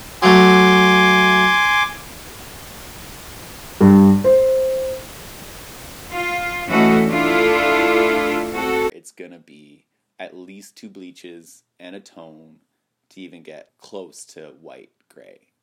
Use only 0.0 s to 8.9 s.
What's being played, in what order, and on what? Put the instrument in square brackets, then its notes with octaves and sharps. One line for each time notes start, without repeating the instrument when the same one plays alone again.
[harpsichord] F#3 A3 [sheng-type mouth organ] G#5 C6 D6
[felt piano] G2
C5
[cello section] F4
E3 A3 C#4 F#4 A4 D#5
A3 D4 E4 F4 A4
C4 F#4 A4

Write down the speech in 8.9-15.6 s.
It's gonna be at least two bleaches and a tone to even get close to white gray.